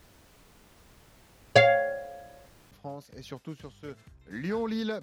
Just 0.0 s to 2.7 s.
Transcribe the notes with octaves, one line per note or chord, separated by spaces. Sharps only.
C#5 F5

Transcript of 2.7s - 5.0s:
France et surtout sur ce Lyon-Lille,